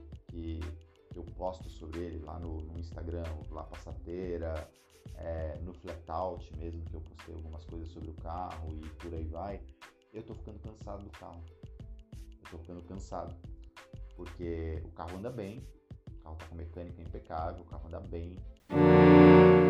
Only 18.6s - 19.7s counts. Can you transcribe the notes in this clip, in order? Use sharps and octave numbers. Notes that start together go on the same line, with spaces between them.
F2 D3 F#3 A#3 D4